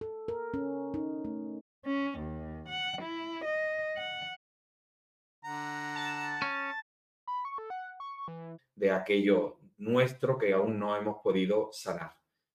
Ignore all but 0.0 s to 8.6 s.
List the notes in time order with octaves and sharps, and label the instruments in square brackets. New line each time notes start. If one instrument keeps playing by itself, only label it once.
[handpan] A4
A#4
C#4
D#4
A3
[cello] C#4
D#2
F#5
E4
D#5
F#5
[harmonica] D3 F#5 A#5
[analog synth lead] A5
[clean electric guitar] C#4
[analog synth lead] B5
C#6
A4
F#5
C#6
E3